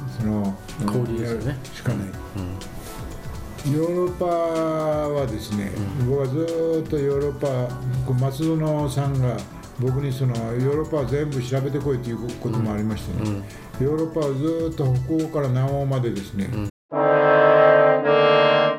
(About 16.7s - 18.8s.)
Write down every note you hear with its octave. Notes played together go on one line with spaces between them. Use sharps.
D3 D#3 C4 D#4 E4
D3 D#3 A3 A#3 C4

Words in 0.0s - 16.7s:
その交流ですよね。しかない、ヨーロッパはですね、僕はずーっとヨーロッパ松園さんが僕にそのヨーロッパは全部調べてこいということもありましてね、ヨーロッパはずーっと北欧から南欧までですね、